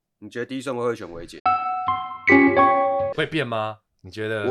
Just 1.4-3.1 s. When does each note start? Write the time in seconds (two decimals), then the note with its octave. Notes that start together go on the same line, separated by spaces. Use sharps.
1.46 F#5 E6
1.88 C6
2.27 C#4 F4 G4 B6 C#7
2.57 C#5 G5 C#6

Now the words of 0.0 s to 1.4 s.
你觉得第一顺位会选维杰？